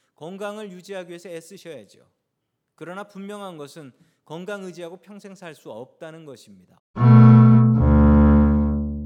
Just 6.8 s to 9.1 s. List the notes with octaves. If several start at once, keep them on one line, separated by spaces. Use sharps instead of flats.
B2 A3
D2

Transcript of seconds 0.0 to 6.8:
건강을 유지하기 위해서 애쓰셔야죠. 그러나 분명한 것은 건강 의지하고 평생 살수 없다는 것입니다.